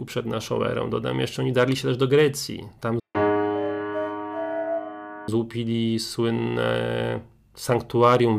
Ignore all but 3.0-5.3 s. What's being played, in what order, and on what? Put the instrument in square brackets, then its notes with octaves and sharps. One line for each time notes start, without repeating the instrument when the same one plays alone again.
[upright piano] G#2 G#3
[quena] D5
D#5
E5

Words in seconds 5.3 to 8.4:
złupili słynne sanktuarium